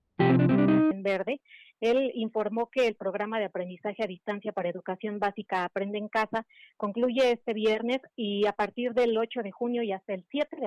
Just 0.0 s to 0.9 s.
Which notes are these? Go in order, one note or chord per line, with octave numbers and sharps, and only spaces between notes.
C2 C3 F3 G4
C4
D4
C2 C3 G3 C4
D4
D#4